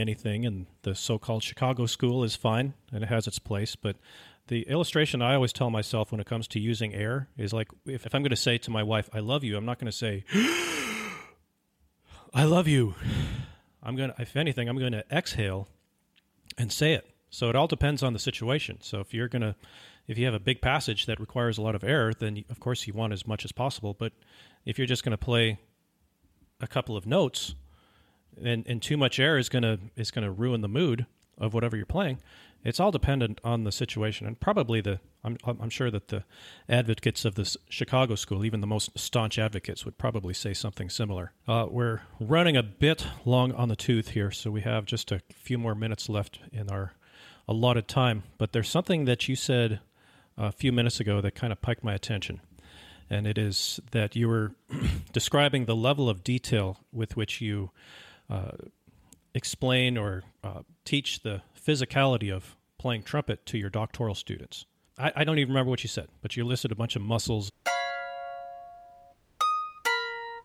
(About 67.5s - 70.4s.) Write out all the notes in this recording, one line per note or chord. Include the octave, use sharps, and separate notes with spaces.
C#5 F5 B5
D#6
A#4 B5